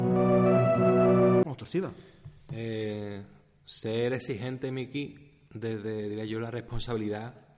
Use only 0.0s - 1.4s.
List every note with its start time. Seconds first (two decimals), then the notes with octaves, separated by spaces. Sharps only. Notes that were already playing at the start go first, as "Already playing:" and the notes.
Already playing: B2 F#3
0.16 D5
0.46 E5
0.75 B2 F#3 E5
1.05 D5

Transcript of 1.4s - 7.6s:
constructiva. Eh, ser exigente, Miki, desde, diría yo, la responsabilidad